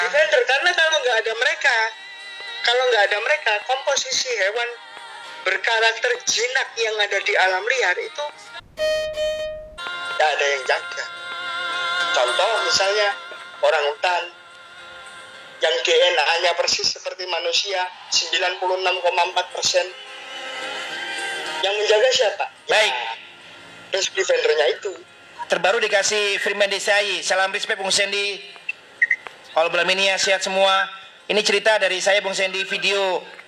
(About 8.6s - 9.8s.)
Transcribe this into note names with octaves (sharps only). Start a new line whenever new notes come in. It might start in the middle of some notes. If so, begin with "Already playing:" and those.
D#5
D#5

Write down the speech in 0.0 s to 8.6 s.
Defender karena kalau nggak ada mereka kalau nggak ada mereka komposisi hewan berkarakter jinak yang ada di alam liar itu